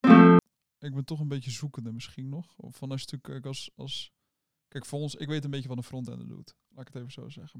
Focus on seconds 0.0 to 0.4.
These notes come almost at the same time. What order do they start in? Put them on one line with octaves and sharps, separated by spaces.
C4 F3 A3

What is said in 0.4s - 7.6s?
Ik ben toch een beetje zoekende misschien nog. Of Van als je natuurlijk kijk, als, als... Kijk, voor ons... Ik weet een beetje wat een frontender doet. Laat ik het even zo zeggen.